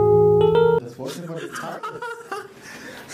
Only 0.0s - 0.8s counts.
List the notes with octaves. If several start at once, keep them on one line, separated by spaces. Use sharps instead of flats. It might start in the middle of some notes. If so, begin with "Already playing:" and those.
Already playing: A2 E3 F#4 G#4
E3
E3 A4
A#4